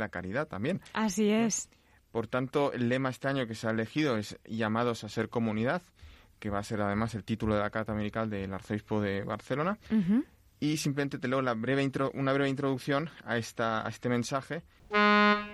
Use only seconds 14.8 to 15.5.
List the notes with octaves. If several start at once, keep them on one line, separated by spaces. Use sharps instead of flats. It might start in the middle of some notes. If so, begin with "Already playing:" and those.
G#3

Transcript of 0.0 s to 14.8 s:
la Caridad también. Así es. Por tanto, el lema este año que se ha elegido es llamados a ser comunidad, que va a ser además el título de la carta dominical del arzobispo de Barcelona. Uh -huh y simplemente te leo una breve introducción a, a este mensaje